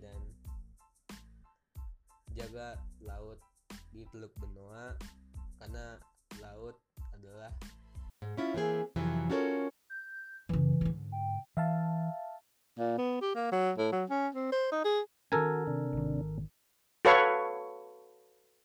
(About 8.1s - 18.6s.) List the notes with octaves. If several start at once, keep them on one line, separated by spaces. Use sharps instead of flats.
G#2
C#4 E4 F4
E3 A#3 C4 G#4
F2 C3 E3 F#3
C#4 F4 F#4 A4 A#4 C#5
G6
F#2 C#3 E3
G#2 D3
G5
E3 E5 F5 A5
A#2
B3
G4
A#3
F#3
A2
F#3
C#4
C4
C5
D#4
G#4
D#3 C#4 F#4 A4 A#4 G#5
C3 D4
G#1 D#3
F#4 A4 B4 C#5 F5 C#6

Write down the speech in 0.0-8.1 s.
dan jaga laut di Teluk Benoa karena laut adalah